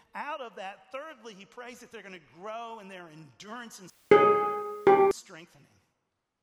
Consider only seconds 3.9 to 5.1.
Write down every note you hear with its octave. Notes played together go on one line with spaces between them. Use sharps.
G#4
G4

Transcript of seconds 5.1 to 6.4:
strengthening.